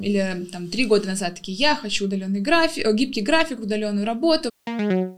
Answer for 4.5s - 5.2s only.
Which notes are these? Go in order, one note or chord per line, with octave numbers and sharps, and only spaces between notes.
A#3
G#3
F#3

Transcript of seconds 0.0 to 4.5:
или там три года назад такие, я хочу удаленный график, э, гибкий график, удаленную работу,